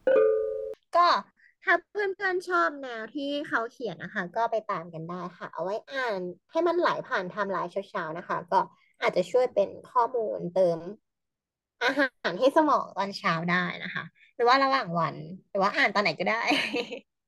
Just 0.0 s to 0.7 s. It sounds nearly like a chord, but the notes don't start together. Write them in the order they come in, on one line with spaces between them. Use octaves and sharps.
C5 C#5 A4